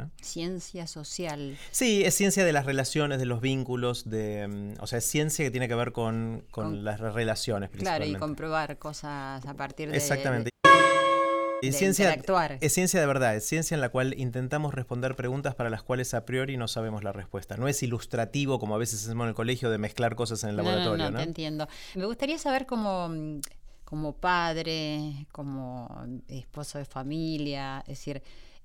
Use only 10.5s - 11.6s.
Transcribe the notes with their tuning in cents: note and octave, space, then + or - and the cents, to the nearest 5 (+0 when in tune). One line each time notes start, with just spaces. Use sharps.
E4 +15 C#5 -30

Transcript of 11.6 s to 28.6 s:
y ciencia, Es ciencia de verdad, es ciencia en la cual intentamos responder preguntas para las cuales a priori no sabemos la respuesta. No es ilustrativo como a veces hacemos en el colegio de mezclar cosas en el laboratorio. No, no, no, te entiendo. Me gustaría saber cómo mm, como padre, como esposo de familia, es decir,